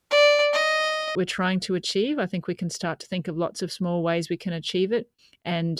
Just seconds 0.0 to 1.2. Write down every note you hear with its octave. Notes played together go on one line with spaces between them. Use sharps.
D5
D#5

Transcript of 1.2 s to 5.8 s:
we're trying to achieve, I think we can start to think of lots of small ways we can achieve it, and